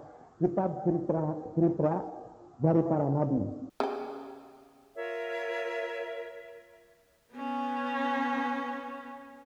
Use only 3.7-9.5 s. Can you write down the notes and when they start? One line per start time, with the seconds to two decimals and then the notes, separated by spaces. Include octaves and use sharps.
3.80 C#3 G4
4.95 F4 A#4 C#5 E5
7.34 B3 C#4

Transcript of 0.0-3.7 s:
Kitab cerita-cerita dari para nabi.